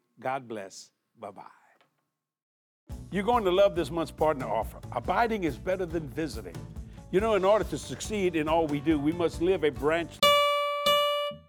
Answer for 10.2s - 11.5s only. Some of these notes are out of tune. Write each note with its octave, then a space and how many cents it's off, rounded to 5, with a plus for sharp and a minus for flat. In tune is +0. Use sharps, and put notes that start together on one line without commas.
D5 -25
D5 -15